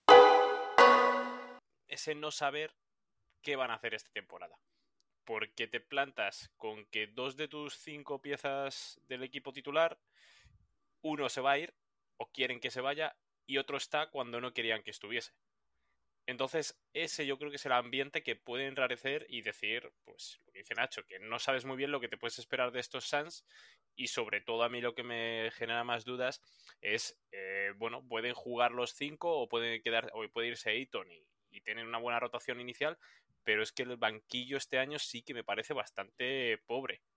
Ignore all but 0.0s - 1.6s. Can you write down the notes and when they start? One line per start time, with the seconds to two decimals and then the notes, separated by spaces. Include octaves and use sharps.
0.09 G#4 B4 G5
0.78 B3 B4 C#5